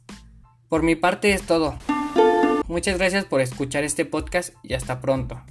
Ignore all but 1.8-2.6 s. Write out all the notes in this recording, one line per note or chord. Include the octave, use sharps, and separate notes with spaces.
D4
F4 A4
D4